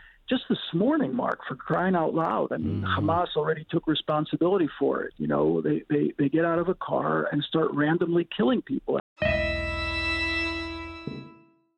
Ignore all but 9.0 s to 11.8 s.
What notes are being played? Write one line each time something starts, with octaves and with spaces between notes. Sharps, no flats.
E1 B1 E4 D#5 E5 E6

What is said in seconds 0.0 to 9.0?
just this morning, Mark, for crying out loud. I mean, mm-hmm. Hamas already took responsibility for it. You know, they, they, they get out of a car and start randomly killing people